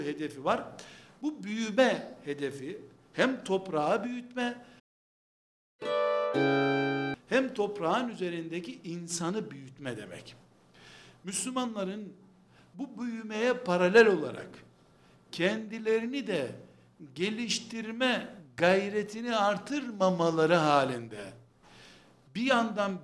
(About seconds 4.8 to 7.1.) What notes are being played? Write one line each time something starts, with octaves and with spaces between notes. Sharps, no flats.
A3 B4 D5 E5
C#3 E4 A4 G5